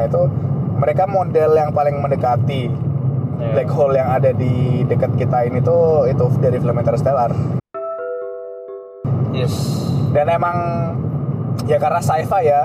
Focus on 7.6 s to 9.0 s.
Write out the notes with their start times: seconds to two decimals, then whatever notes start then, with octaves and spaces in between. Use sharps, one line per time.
7.74 G4 E5 E6
7.98 B4
8.21 G4
8.44 D5
8.68 G4